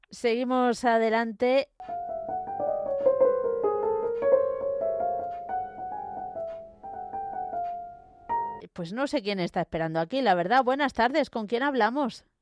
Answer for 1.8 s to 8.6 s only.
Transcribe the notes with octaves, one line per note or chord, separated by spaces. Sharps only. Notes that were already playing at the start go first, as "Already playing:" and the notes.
Already playing: F#5
F5
E5
F#5
G5
D5
D#5
C#5
C#5
C5
C5
B4
A#4
G#4
A4
A#4
C#5
C5
C#5
E5
F5
F5
F#5
F#5
G#5
G5
F#5
E5
G5
F#5
G5
F#5
F5
A#5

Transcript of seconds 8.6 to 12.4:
Pues no sé quién está esperando aquí, la verdad. Buenas tardes, ¿con quién hablamos?